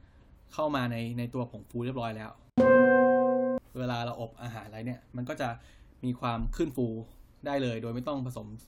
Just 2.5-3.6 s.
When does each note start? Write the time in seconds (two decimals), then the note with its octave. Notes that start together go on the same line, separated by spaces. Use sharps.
2.58 B3 C5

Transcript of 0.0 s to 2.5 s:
เข้ามาในในตัวผงฟูเรียบร้อยแล้ว